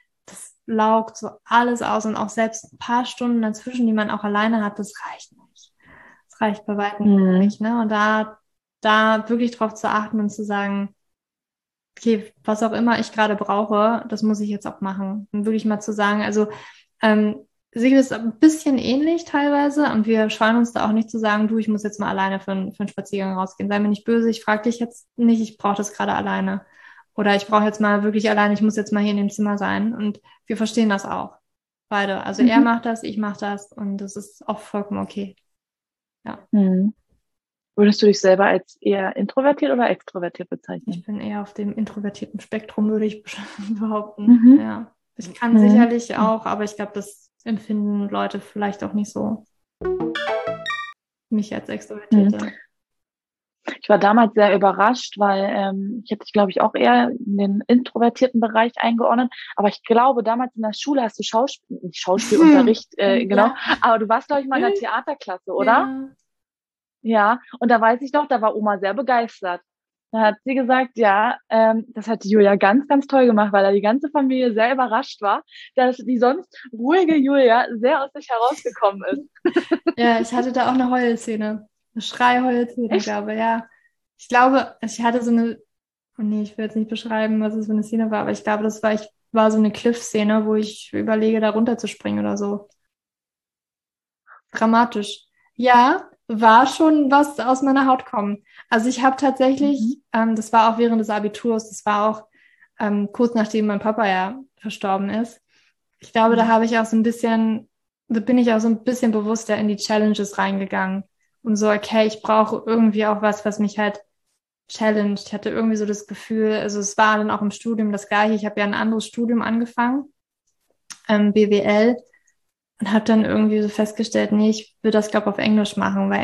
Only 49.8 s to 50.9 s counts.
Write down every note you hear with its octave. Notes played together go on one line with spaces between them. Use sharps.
A#1 F#4
E3 A#3
D5 F6 F#6 G#6 A6
A4 B4 E5 G5 C#6
A1 E5
D6 A#6